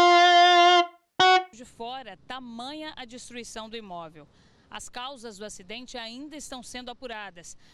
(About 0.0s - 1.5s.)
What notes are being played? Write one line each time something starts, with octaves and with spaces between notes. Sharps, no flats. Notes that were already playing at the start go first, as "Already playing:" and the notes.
Already playing: F4
F#4